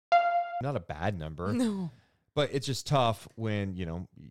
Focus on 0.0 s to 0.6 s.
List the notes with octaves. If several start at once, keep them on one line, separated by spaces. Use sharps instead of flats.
F5